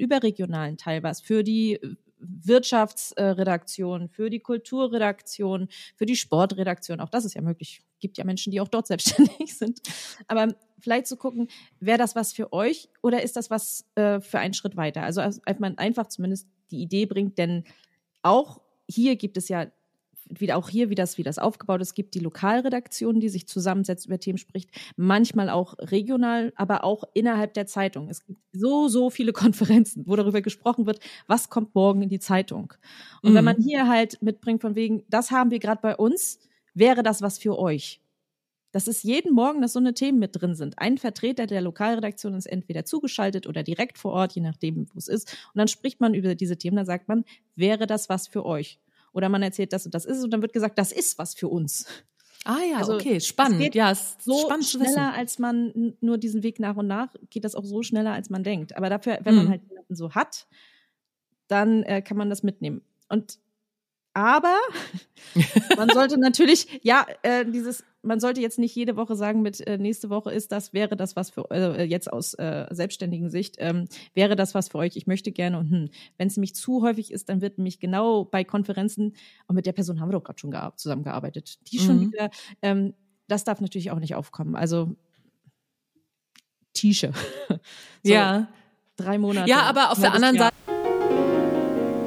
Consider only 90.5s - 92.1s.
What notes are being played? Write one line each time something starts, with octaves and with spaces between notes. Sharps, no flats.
F4 G#4
F#4 A#4
F4 G#4
C4
A#3 C#4
F4
C4 D#4
C4 D#4
A#3 C#4